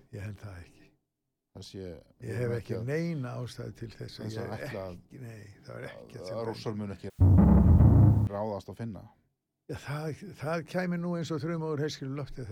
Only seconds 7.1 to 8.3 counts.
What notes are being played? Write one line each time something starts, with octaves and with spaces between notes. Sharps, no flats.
D#1 F#2
C#2 F3 G3 G#3
G1 E2
D2 G#2 C3